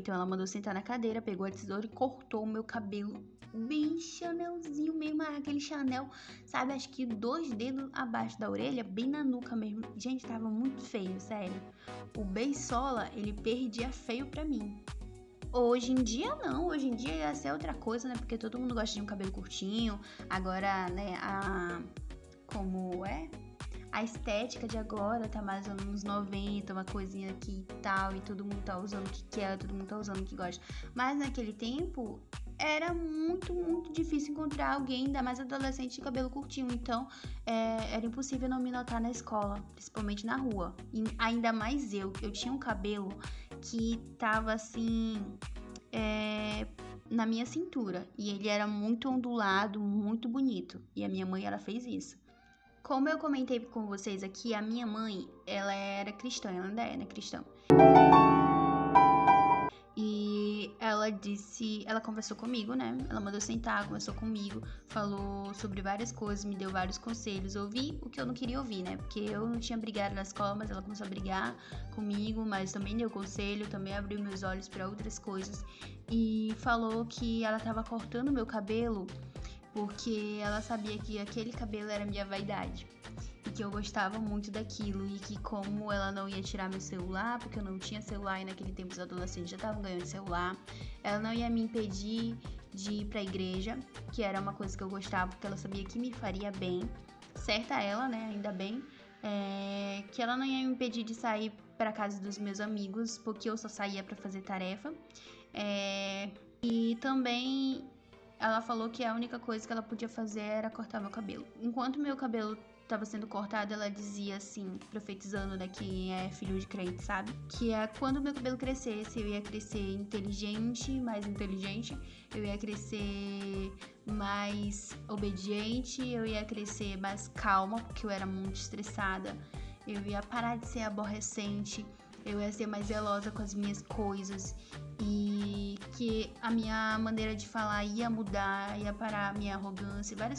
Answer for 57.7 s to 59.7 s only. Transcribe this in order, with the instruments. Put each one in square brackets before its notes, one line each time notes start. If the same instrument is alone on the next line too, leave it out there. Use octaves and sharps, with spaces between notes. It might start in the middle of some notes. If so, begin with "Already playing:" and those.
Already playing: [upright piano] D2 C#3 E3 F#4 A4
E5 G5
F#5 A5
A5 C#6
G5 B5
G5 B5
B5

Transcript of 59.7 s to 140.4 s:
E ela disse, ela conversou comigo, né? Ela mandou sentar, conversou comigo, falou sobre várias coisas, me deu vários conselhos. Ouvi o que eu não queria ouvir, né? Porque eu não tinha brigado na escola, mas ela começou a brigar comigo, mas também deu conselho, também abriu meus olhos para outras coisas e falou que ela tava cortando meu cabelo porque ela sabia que aquele cabelo era minha vaidade que eu gostava muito daquilo e que como ela não ia tirar meu celular, porque eu não tinha celular e naquele tempo os adolescentes já estavam ganhando celular, ela não ia me impedir de ir pra igreja, que era uma coisa que eu gostava, porque ela sabia que me faria bem, certa ela, né, ainda bem, é, que ela não ia me impedir de sair para casa dos meus amigos, porque eu só saía para fazer tarefa, é, e também ela falou que a única coisa que ela podia fazer era cortar meu cabelo. Enquanto meu cabelo estava sendo cortada, ela dizia assim, profetizando, né, que é filho de crente, sabe? Que é quando meu cabelo crescesse, eu ia crescer inteligente, mais inteligente, eu ia crescer mais obediente, eu ia crescer mais calma, porque eu era muito estressada, eu ia parar de ser aborrecente, eu ia ser mais zelosa com as minhas coisas e que a minha maneira de falar ia mudar, ia parar a minha arrogância várias